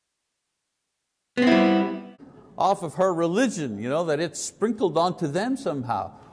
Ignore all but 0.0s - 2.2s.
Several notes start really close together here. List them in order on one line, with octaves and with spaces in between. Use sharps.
B3 C4 E4 G3